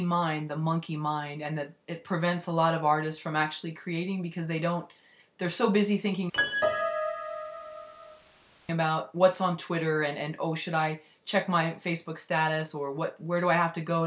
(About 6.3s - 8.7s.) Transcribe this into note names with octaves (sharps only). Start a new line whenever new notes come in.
G#6 F#7
D#5 E5